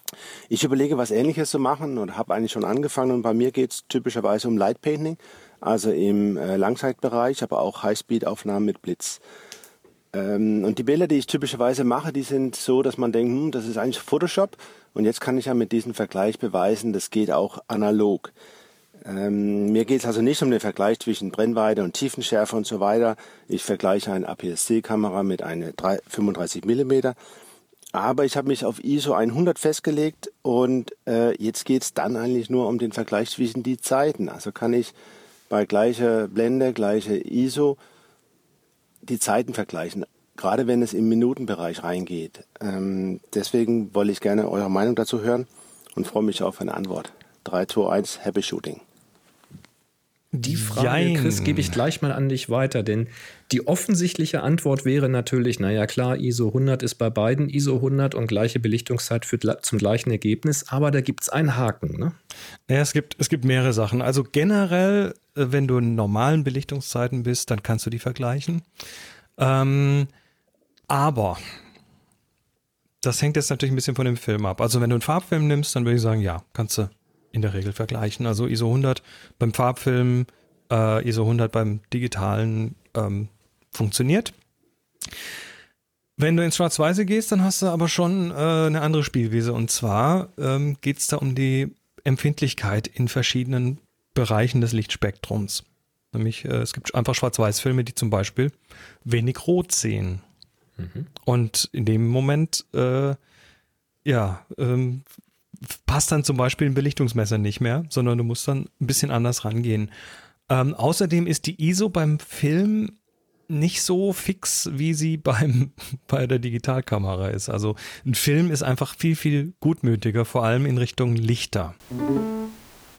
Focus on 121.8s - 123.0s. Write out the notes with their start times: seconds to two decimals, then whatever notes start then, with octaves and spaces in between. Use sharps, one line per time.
121.90 B2
121.99 D4
122.07 C#3
122.16 A3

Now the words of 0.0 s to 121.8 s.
Ich überlege, was Ähnliches zu machen und habe eigentlich schon angefangen. Und bei mir geht es typischerweise um Light Painting, also im äh, Langzeitbereich, aber auch Highspeed-Aufnahmen mit Blitz. Ähm, und die Bilder, die ich typischerweise mache, die sind so, dass man denkt, hm, das ist eigentlich Photoshop. Und jetzt kann ich ja mit diesem Vergleich beweisen, das geht auch analog. Ähm, mir geht es also nicht um den Vergleich zwischen Brennweite und Tiefenschärfe und so weiter. Ich vergleiche eine APS-C-Kamera mit einer 3 35 Millimeter. Aber ich habe mich auf ISO 100 festgelegt und äh, jetzt geht es dann eigentlich nur um den Vergleich zwischen die Zeiten. Also kann ich bei gleicher Blende, gleiche ISO die Zeiten vergleichen, gerade wenn es im Minutenbereich reingeht. Ähm, deswegen wollte ich gerne eure Meinung dazu hören und freue mich auf eine Antwort. 3, 2, 1, Happy Shooting. Die Frage, Jein. Chris, gebe ich gleich mal an dich weiter, denn die offensichtliche Antwort wäre natürlich, naja klar, ISO 100 ist bei beiden ISO 100 und gleiche Belichtungszeit führt zum gleichen Ergebnis, aber da gibt es einen Haken. Ne? Ja, es gibt, es gibt mehrere Sachen. Also generell, äh, wenn du in normalen Belichtungszeiten bist, dann kannst du die vergleichen. Ähm, aber das hängt jetzt natürlich ein bisschen von dem Film ab. Also wenn du einen Farbfilm nimmst, dann würde ich sagen, ja, kannst du in der Regel vergleichen. Also ISO 100 beim Farbfilm, äh, ISO 100 beim digitalen ähm, funktioniert. Wenn du ins Schwarz-Weiße gehst, dann hast du aber schon äh, eine andere Spielwiese. Und zwar ähm, geht es da um die Empfindlichkeit in verschiedenen Bereichen des Lichtspektrums. Nämlich, äh, es gibt einfach Schwarz-Weiß-Filme, die zum Beispiel wenig Rot sehen. Und in dem Moment, äh, ja, ähm, passt dann zum Beispiel ein Belichtungsmesser nicht mehr, sondern du musst dann ein bisschen anders rangehen. Ähm, außerdem ist die ISO beim Film nicht so fix, wie sie beim, bei der Digitalkamera ist. Also ein Film ist einfach viel, viel gutmütiger, vor allem in Richtung Lichter.